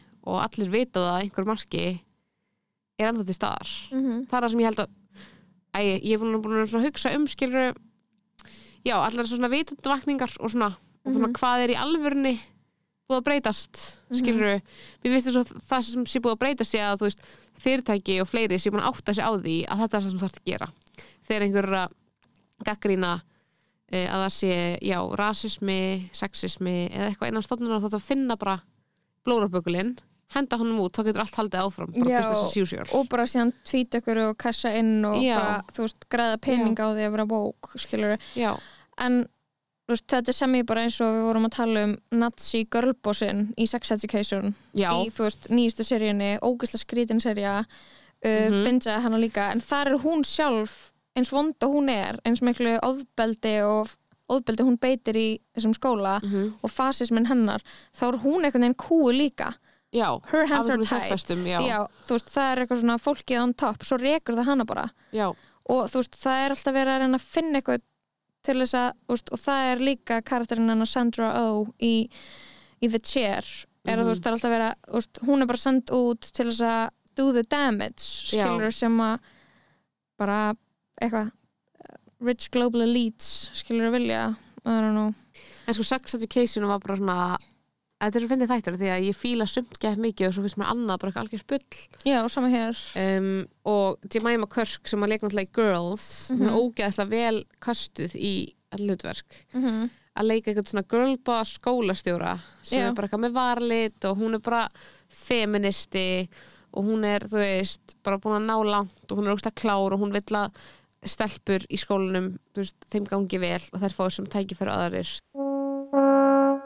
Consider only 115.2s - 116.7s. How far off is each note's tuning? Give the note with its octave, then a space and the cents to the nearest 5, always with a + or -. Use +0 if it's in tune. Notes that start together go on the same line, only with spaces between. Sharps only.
C#4 -10
C#4 -20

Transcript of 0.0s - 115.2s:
og allir vita það að einhver marki er ennþá til staðar. Mhm. það er það sem ég held að æ, ég er búin, að hugsa um skilur já, allar svona vitundvakningar og svona, og svona hvað er í alvörni búið að breytast skilur við vistum svo það sem sé búið að breytast sé að þú veist, fyrirtæki og fleiri sé búin að átta sig á því að þetta er það sem þú þarf að gera. Þegar einhver er að gaggrína að það sé, já, rasismi sexismi eða eitthvað innan stofnunar þá að finna bara blórabökulinn henda honum út, þá getur allt haldið áfram bara business as usual. og bara síðan tvít ykkur og kassa inn og Já. bara, þú veist, græða pening á því að vera bók, skilur en þú veist, þetta er sem ég bara eins og við vorum að tala um Nazi girlbossin í Sex Education já, í, þú veist, nýjustu seríunni ógisla skrítin serja uh, Mhm. bindaði hana líka, en þar er hún sjálf eins vond og hún er eins miklu ofbeldi og ofbeldi hún beitir í þessum skóla Mhm. og fasismin hennar, þá er hún einhvern veginn kúi líka. Já her hands are fjárfestum, já. þú veist, það er eitthvað svona fólkið on top svo rekur það hana bara. Já, og veist, það er alltaf verið að reyna að finna eitthvað til þess að, veist, og það er líka karakterinn hennar Sandra Oh í, í The Chair. Er að þú veist, það er alltaf verið að, hún er bara send út til þess að do the damage skilur sem að bara eitthvað rich global elites skilur að vilja en sko sex education var bara svona þetta er svo fyndið þættir því að ég fíla sumt gett mikið og svo finnst mér annað bara algjör spull. Já, sama hér. Um, og Jemima Kirk sem að leika náttúrulega í Girls hún er ógeðslega vel kastuð í allutverk mm að leika eitthvað svona girlboss skólastjóra sem Já. er bara eitthvað með varlit og hún er bara feministi og hún er, þú veist, bara búin að ná langt og hún er ógstlega klár og hún vill að stelpur í skólanum veist, þeim gangi vel og þær fá sem tækifæri aðrir